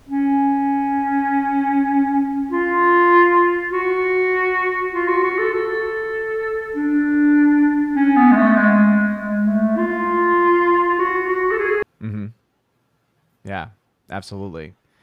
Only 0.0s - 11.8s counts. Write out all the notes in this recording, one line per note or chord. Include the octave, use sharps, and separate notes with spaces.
C#4
F4
F#4
F4
F#4
F#4
A4
A4
D4
C#4
B3
G#3
A3
G#3
G#3
A3
F4
F4
F#4
F#4
A4
G#4